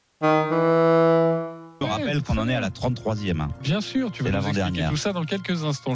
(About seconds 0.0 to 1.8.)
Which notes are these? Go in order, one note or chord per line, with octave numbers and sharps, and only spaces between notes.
D#3
E3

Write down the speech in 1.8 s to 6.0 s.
On Ouais, rappelle qu'on en est à la 33e. hein. Bien sûr, tu vas nous expliquer tout ça dans quelques instants.